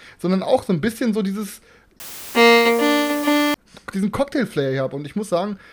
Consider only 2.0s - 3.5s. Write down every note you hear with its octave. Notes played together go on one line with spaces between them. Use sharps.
A#3
D4
D4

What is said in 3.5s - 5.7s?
diesen Cocktail-Flair hier habe. Und ich muss sagen,